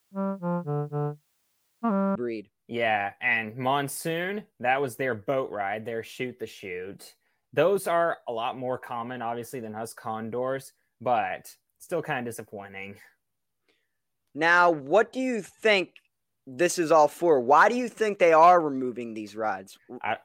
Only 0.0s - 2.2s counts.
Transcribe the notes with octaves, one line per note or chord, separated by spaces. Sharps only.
G3
F3
D3
D3
A#3
G3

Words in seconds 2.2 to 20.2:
breed. Yeah, and Monsoon, that was their boat ride, their shoot the chute. Those are a lot more common, obviously, than Huss Condors, but still kind of disappointing. Now, what do you think this is all for? Why do you think they are removing these rides? I,